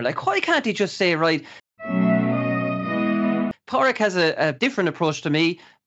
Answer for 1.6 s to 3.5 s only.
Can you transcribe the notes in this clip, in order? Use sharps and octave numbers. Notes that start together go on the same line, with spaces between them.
B2 F#3 A3 C#4 E5
D#5
E3 G#3 B3 D#5